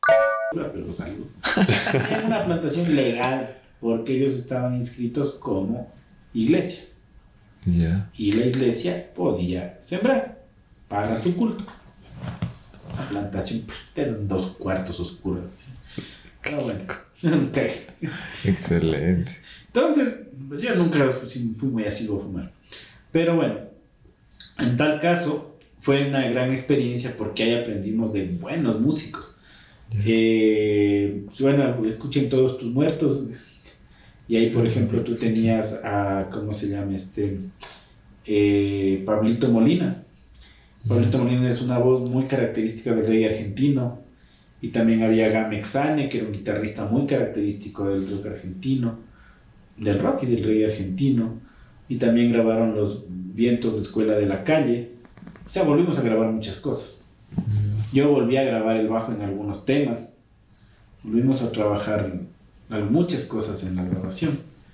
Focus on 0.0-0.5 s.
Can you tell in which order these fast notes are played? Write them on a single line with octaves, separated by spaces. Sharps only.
D6 F#6 E5 C#5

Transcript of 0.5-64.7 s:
que era, pero algo, era una plantación legal, porque ellos estaban inscritos como iglesia. Y la iglesia podía sembrar para su culto. La plantación pues, eran dos cuartos oscuros. Pero bueno. Excelente. Entonces, yo nunca fui muy asiduo a fumar. Pero bueno, en tal caso, fue una gran experiencia porque ahí aprendimos de buenos músicos. Eh, bueno, escuchen todos tus muertos. Y ahí, por ejemplo, tú tenías a, ¿cómo se llama? Este, eh, Pablito Molina. Pablito Molina es una voz muy característica del reggae argentino. Y también había Gamexane, que era un guitarrista muy característico del rock argentino, del rock y del reggae argentino. Y también grabaron los vientos de escuela de la calle. O sea, volvimos a grabar muchas cosas. Yo volví a grabar el bajo en algunos temas. Volvimos a trabajar en muchas cosas en la grabación.